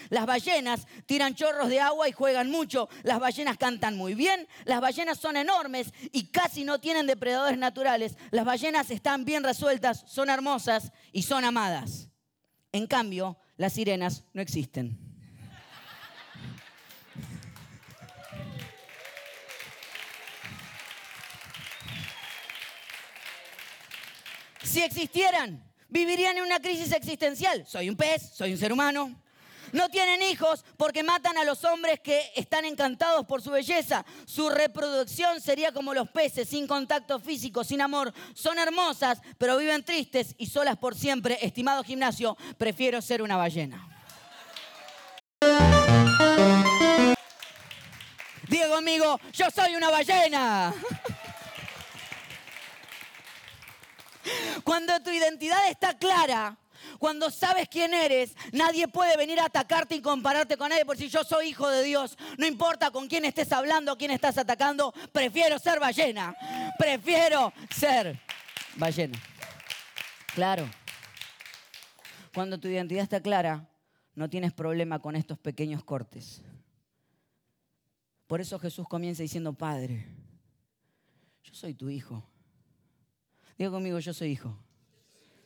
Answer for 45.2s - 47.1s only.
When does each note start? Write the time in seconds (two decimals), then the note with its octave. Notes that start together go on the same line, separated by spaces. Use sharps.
45.42 D4
45.60 E2
45.72 D5
45.88 A#2
46.07 F6
46.20 D#4
46.38 G3
46.51 G3
46.65 C6
46.81 E4
46.98 B3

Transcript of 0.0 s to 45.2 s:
Las ballenas tiran chorros de agua y juegan mucho. Las ballenas cantan muy bien. Las ballenas son enormes y casi no tienen depredadores naturales. Las ballenas están bien resueltas, son hermosas y son amadas. En cambio, las sirenas no existen. Si existieran, vivirían en una crisis existencial. Soy un pez, soy un ser humano. No tienen hijos porque matan a los hombres que están encantados por su belleza. Su reproducción sería como los peces, sin contacto físico, sin amor. Son hermosas, pero viven tristes y solas por siempre. Estimado gimnasio, prefiero ser una ballena.